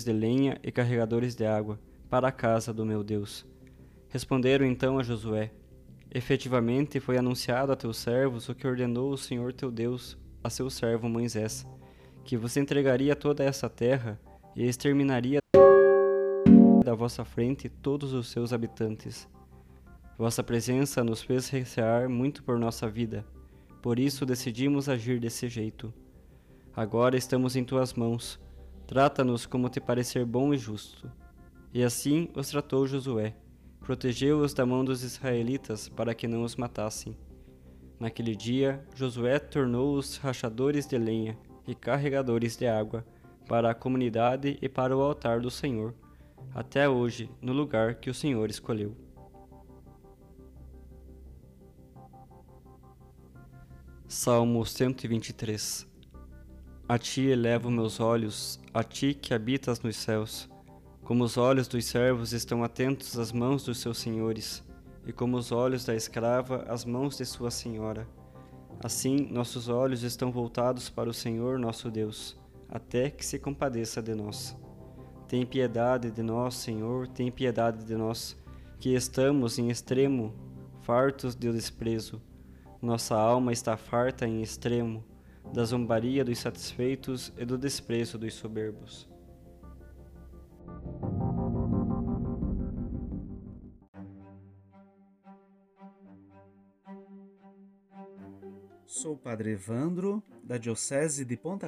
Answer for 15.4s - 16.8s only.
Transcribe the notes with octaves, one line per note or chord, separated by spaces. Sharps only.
G4 C#5
G3 A#3 C#4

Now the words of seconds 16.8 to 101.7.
da vossa frente todos os seus habitantes. Vossa presença nos fez recear muito por nossa vida, por isso decidimos agir desse jeito. Agora estamos em tuas mãos. Trata-nos como te parecer bom e justo. E assim os tratou Josué. Protegeu-os da mão dos israelitas para que não os matassem. Naquele dia, Josué tornou-os rachadores de lenha e carregadores de água para a comunidade e para o altar do Senhor, até hoje, no lugar que o Senhor escolheu. Salmo 123 a ti elevo meus olhos, a ti que habitas nos céus. Como os olhos dos servos estão atentos às mãos dos seus senhores, e como os olhos da escrava às mãos de sua senhora. Assim, nossos olhos estão voltados para o Senhor nosso Deus, até que se compadeça de nós. Tem piedade de nós, Senhor, tem piedade de nós, que estamos em extremo, fartos de desprezo. Nossa alma está farta em extremo da zombaria dos satisfeitos e do desprezo dos soberbos. Sou o Padre Evandro, da Diocese de Ponta